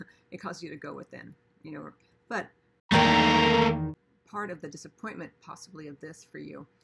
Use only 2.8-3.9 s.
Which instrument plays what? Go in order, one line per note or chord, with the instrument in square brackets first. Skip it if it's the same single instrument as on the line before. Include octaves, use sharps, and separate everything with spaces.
[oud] E2 D#3 A#4 [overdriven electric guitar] A3 A#3 [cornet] A#5